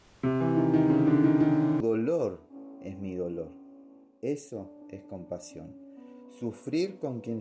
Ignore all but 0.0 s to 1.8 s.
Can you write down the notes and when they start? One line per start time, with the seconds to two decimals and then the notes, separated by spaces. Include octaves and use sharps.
0.23 C3
0.40 E3
0.57 D#3
0.74 D#3
0.90 C#3
1.07 D3
1.24 D#3
1.40 D#3